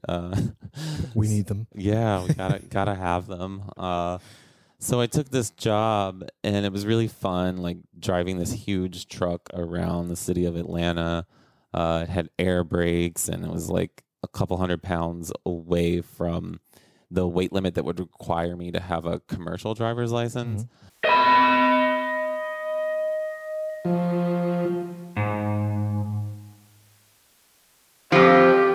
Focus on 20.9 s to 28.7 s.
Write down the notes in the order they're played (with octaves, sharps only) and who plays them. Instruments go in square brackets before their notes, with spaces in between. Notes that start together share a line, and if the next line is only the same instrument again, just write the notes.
[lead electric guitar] D#5 B5
[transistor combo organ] F3
[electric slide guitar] G#2
[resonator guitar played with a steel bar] F2 F3 [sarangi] G4